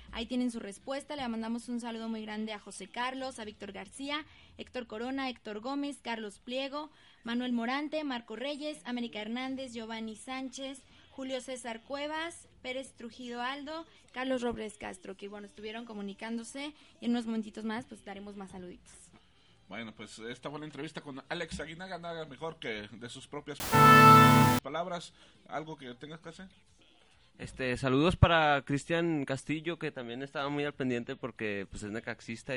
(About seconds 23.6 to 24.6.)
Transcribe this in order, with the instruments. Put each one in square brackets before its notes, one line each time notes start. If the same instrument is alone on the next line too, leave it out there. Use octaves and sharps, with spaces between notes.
[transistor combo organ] A2 D3 B3 [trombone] A4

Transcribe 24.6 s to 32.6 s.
palabras. ¿Algo que tengas que hacer? Este, saludos para Cristian Castillo, que también estaba muy al pendiente porque pues es necaxista